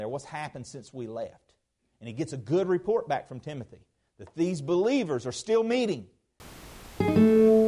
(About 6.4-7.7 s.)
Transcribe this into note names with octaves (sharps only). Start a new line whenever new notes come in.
G#4
D#4
A3